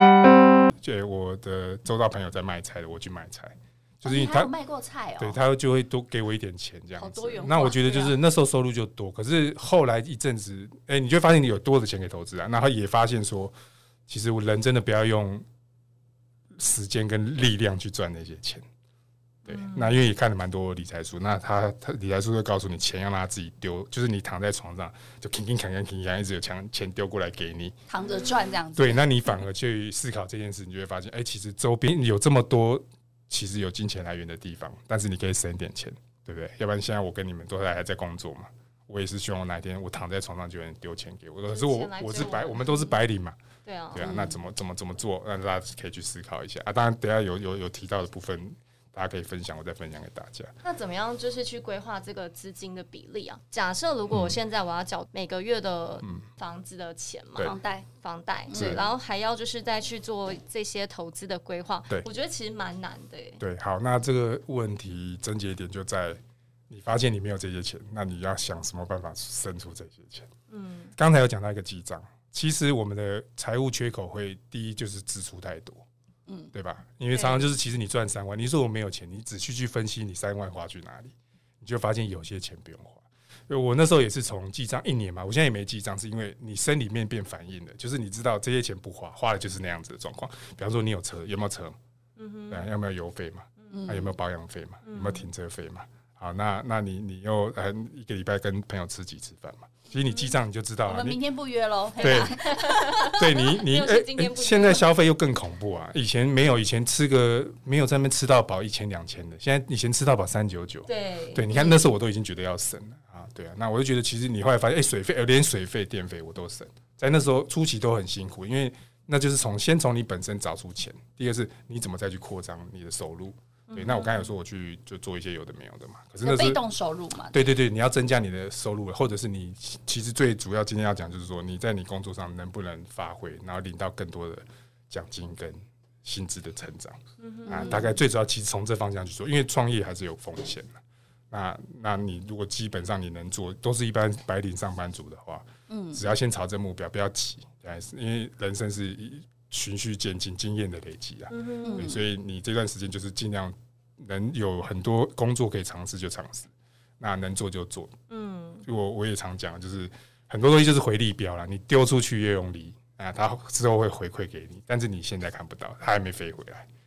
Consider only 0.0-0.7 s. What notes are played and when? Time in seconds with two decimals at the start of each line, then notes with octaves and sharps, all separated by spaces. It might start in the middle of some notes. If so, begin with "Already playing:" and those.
Already playing: G3 F#5
0.24 C4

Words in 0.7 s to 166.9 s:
就我的周遭朋友在卖菜的，我去买菜，就是他、哦、卖过菜哦，对他就会多给我一点钱这样子。那我觉得就是那时候收入就多，可是后来一阵子，哎、欸，你就会发现你有多的钱给投资啊。然后也发现说，其实我人真的不要用时间跟力量去赚那些钱。对，那因为也看了蛮多理财书，那他他理财书会告诉你，钱要让他自己丢，就是你躺在床上就勤勤恳恳勤勤，一直有钱钱丢过来给你，躺着赚这样子。对，那你反而去思考这件事，你就会发现，哎、欸，其实周边有这么多，其实有金钱来源的地方，但是你可以省点钱，对不对？要不然现在我跟你们都还还在工作嘛，我也是希望我哪天我躺在床上就有人丢钱给我，可是我我是白，我们都是白领嘛，对啊，对啊，那怎么怎么怎么做？那大家可以去思考一下啊。当然，等下有有有提到的部分。大家可以分享，我再分享给大家。那怎么样，就是去规划这个资金的比例啊？假设如果我现在我要缴每个月的房子的钱嘛，房贷、房贷，对，然后还要就是再去做这些投资的规划，对，我觉得其实蛮难的。对，好，那这个问题症结点就在你发现你没有这些钱，那你要想什么办法生出这些钱？嗯，刚才有讲到一个记账，其实我们的财务缺口会第一就是支出太多。嗯，对吧？因为常常就是，其实你赚三万，你说我没有钱，你仔细去分析你三万花去哪里，你就发现有些钱不用花。我那时候也是从记账一年嘛，我现在也没记账，是因为你生里面变反应了，就是你知道这些钱不花，花的就是那样子的状况。比方说你有车，有没有车？嗯哼，对，有没有油费嘛？嗯，还有没有保养费嘛？有没有停车费嘛？好，那那你你又呃一个礼拜跟朋友吃几次饭嘛？其实你记账你就知道了。我们明天不约喽。对，对你你 哎、欸，现在消费又更恐怖啊！以前没有，以前吃个没有在那边吃到饱一千两千的，现在以前吃到饱三九九。对对，你看那时候我都已经觉得要省了啊！对啊，那我就觉得其实你后来发现，哎、欸，水费连水费电费我都省，在那时候初期都很辛苦，因为那就是从先从你本身找出钱，第二是你怎么再去扩张你的收入。对，那我刚才有说我去就做一些有的没有的嘛，可是那是被动收入嘛。对对对，你要增加你的收入，或者是你其实最主要今天要讲就是说你在你工作上能不能发挥，然后领到更多的奖金跟薪资的成长。嗯啊，大概最主要其实从这方向去做，因为创业还是有风险的。那那你如果基本上你能做，都是一般白领上班族的话，嗯，只要先朝着目标，不要急，因为人生是一。循序渐进，经验的累积啊，嗯，所以你这段时间就是尽量能有很多工作可以尝试就尝试，那能做就做。嗯，我我也常讲，就是很多东西就是回力镖啦，你丢出去越用力啊，它之后会回馈给你，但是你现在看不到，它还没飞回来，